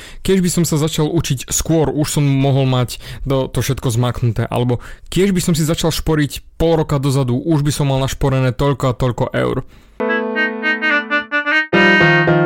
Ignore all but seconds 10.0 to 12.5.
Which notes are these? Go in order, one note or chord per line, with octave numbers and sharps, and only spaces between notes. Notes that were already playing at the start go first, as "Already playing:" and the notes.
Already playing: A3 B3
E4
D#4
D#4
D#4
D4
D4
D4
D4
D#4
F3 G3 D#4
D#3 F3
D#3 F3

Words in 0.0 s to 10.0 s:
keď by som sa začal učiť skôr, už som mohol mať to, to všetko zmaknuté. Alebo keď by som si začal šporiť pol roka dozadu, už by som mal našporené toľko a toľko eur.